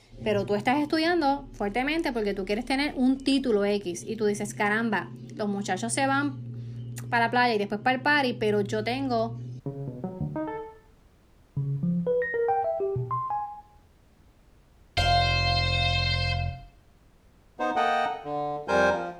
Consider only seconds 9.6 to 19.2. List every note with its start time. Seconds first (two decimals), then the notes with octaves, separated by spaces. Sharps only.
9.66 C#3
9.88 B2
10.04 F#3
10.20 D2
10.36 D#4
10.48 A4
11.57 C#3
11.83 F3
12.07 B4
12.22 A#6
12.34 A#4
12.48 G5
12.64 E5
12.80 G4
12.96 B2
13.11 C6
13.30 G#5
14.97 F1 C5 F5
17.60 B3 D#4 C5
17.76 A#3 A4 D#5 F#5 G5
18.24 D3
18.68 F2 G3 A#4 C5 G#5 G6
18.92 F3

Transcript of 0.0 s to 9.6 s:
Pero tú estás estudiando fuertemente porque tú quieres tener un título X y tú dices, caramba, los muchachos se van para la playa y después para el party, pero yo tengo